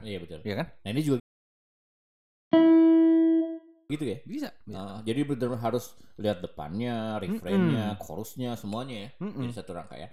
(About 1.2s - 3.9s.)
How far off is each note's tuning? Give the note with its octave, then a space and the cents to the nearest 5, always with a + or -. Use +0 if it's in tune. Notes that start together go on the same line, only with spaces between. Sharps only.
E4 -15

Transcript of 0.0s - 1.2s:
iya betul. ya kan Nah ini juga